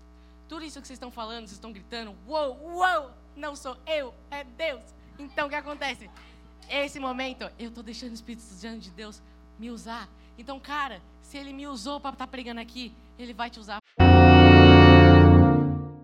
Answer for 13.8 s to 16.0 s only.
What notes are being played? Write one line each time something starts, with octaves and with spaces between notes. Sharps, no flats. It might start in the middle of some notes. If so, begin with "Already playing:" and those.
F2 D3 A#3 C4 F#4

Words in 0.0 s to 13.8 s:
Tudo isso que vocês estão falando, vocês estão gritando, uou, uou, não sou eu, é Deus. Então o que acontece? Esse momento, eu tô deixando o Espírito Santo de Deus me usar. Então, cara, se ele me usou para estar tá pregando aqui, ele vai te usar